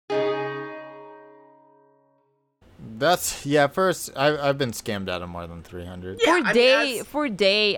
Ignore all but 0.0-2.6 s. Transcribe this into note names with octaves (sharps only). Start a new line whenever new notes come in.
C#3 D#4 G#4